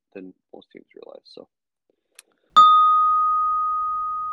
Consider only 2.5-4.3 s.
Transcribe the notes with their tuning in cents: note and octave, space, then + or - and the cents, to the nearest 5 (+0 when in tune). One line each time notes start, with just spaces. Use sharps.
D#6 +5